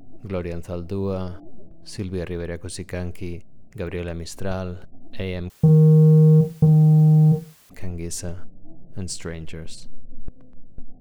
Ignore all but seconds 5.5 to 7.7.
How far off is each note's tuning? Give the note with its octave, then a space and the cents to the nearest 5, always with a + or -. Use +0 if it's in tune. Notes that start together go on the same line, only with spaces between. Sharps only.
D#3 +5
D#3 -10